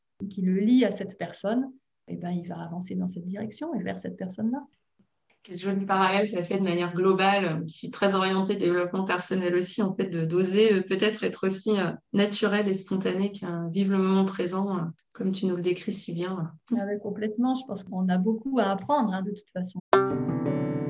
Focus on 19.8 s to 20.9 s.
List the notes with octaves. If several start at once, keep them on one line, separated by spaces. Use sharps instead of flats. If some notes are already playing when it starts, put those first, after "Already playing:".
C3 G3
B2 D3
C3 E3
D3 F#3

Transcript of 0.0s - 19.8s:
qui le lient à cette personne, eh ben, il va avancer dans cette direction et vers cette personne-là. Quel joli parallèle ça fait de manière globale, aussi très orienté développement personnel aussi, en fait, de d'oser euh, peut-être être aussi euh, naturel et spontané qu'un vivre le moment présent, euh, comme tu nous le décris si bien. Ah complètement. Je pense qu'on a beaucoup à apprendre, hein, de toute façon.